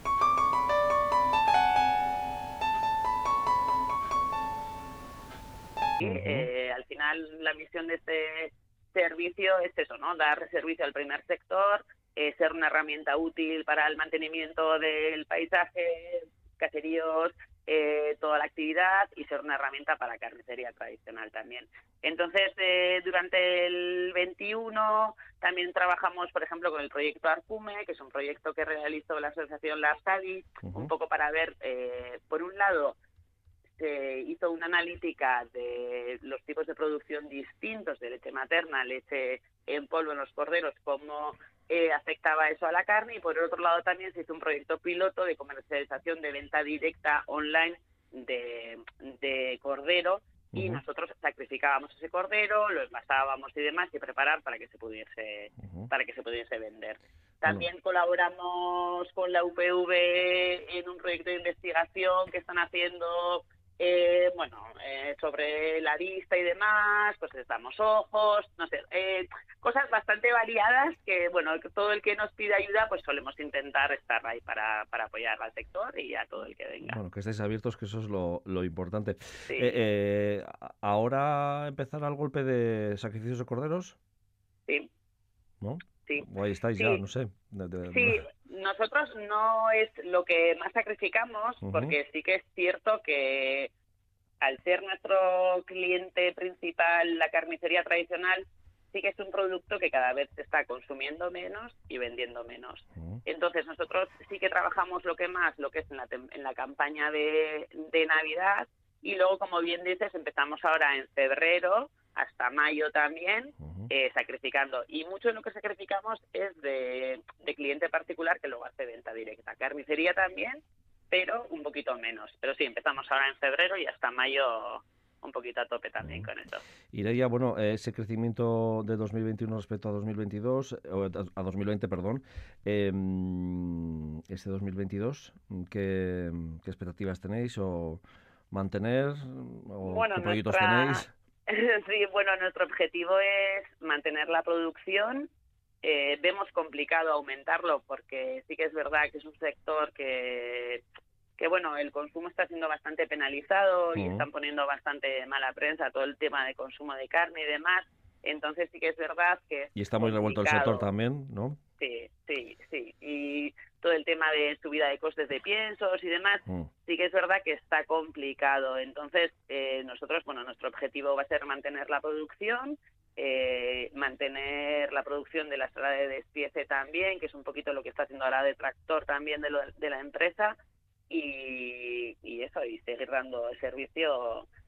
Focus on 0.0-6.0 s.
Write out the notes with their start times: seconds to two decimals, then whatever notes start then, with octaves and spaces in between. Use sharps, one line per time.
0.05 C#6
0.21 D6
0.38 C#6
0.53 B5
0.69 D5
0.90 C#6
1.12 B5
1.33 A5
1.48 G#5
1.54 F#5
1.76 G#5
2.61 A5
2.83 A5
3.05 B5
3.25 C#6
3.47 B5
3.68 B5
3.90 C#6
4.11 C#6
4.32 A5
5.77 A5
5.82 G#5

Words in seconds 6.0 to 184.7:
Eh, al final la misión de este servicio es eso, ¿no? Dar servicio al primer sector, eh, ser una herramienta útil para el mantenimiento del paisaje, caseríos, eh, toda la actividad y ser una herramienta para carnicería tradicional también. Entonces, eh, durante el 21 también trabajamos, por ejemplo, con el proyecto Arcume, que es un proyecto que realizó la asociación Larsadi, un poco para ver, eh, por un lado, se hizo una analítica de los tipos de producción distintos de leche materna, leche en polvo en los corderos, cómo eh, afectaba eso a la carne. Y por el otro lado también se hizo un proyecto piloto de comercialización de venta directa online de, cordero. Y nosotros sacrificábamos ese cordero, lo envasábamos y demás y preparar para que se pudiese para que se pudiese vender. También colaboramos con la UPV en un proyecto de investigación que están haciendo eh, bueno, eh, sobre la vista y demás, pues les damos ojos, no sé, eh, cosas bastante variadas que, bueno, todo el que nos pide ayuda, pues solemos intentar estar ahí para, para apoyar al sector y a todo el que venga. Bueno, que estéis abiertos, que eso es lo, lo importante. ¿Ahora empezar al golpe de sacrificios de corderos? Sí. ¿No? Sí. O ahí estáis ya, no sé. sí, nosotros no es lo que más sacrificamos, porque sí que es cierto que al ser nuestro cliente principal la carnicería tradicional, sí que es un producto que cada vez se está consumiendo menos y vendiendo menos. Entonces nosotros sí que trabajamos lo que más, lo que es en la, en la campaña de, de Navidad y luego, como bien dices, empezamos ahora en febrero hasta mayo también eh, sacrificando. Y mucho de lo que sacrificamos es de, de cliente particular que luego hace venta directa. Carnicería también, pero un poquito menos. Pero sí, empezamos ahora en febrero y hasta mayo un poquito a tope también con esto. Ireia, bueno, ese crecimiento de 2021 respecto a 2022, a 2020, perdón, eh, este 2022, ¿qué, ¿qué, expectativas tenéis o mantener o bueno, qué proyectos tenéis? sí, bueno, nuestro objetivo es mantener la producción. Eh, vemos complicado aumentarlo porque sí que es verdad que es un sector que que bueno, el consumo está siendo bastante penalizado y están poniendo bastante mala prensa todo el tema de consumo de carne y demás. Entonces sí que es verdad que... y está muy revuelto el sector también, ¿no? Sí, sí, sí. Y todo el tema de subida de costes de piensos y demás, mm. sí que es verdad que está complicado. Entonces, eh, nosotros, bueno, nuestro objetivo va a ser mantener la producción, eh, mantener la producción de la sala de despiece también, que es un poquito lo que está haciendo ahora de tractor también de, de la empresa, y, y eso, y seguir dando el servicio